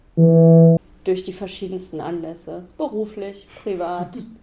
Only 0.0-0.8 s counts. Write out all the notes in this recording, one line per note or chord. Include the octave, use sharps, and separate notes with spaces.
E3